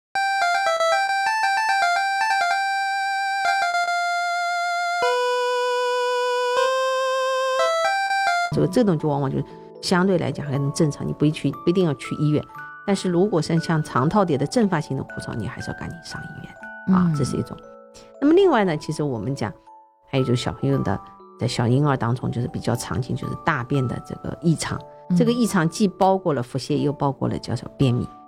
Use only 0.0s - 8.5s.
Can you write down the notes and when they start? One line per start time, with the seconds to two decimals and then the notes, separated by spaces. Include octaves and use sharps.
0.15 G5
0.42 F5
0.54 G5
0.66 E5
0.80 E5
0.93 G5
1.10 G5
1.26 A5
1.44 G5
1.57 A5
1.70 G5
1.82 F5
1.95 G5
2.21 A5
2.31 G5
2.41 F5
2.51 G5
3.45 F5
3.49 G5
3.62 F5
3.74 F5
3.87 F5
5.02 B4
6.57 C5
7.59 E5
7.85 G5
8.10 G5
8.27 F5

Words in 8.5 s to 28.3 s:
这个这种就往往就相对来讲还能正常，你不去不一定要去医院。但是如果是像肠套叠的阵发性的枯燥，你还是要赶紧上医院啊，这是一种。那么另外呢，其实我们讲还有就是小朋友的。在小婴儿当中，就是比较常见，就是大便的这个异常。这个异常既包括了腹泻，又包括了叫做便秘。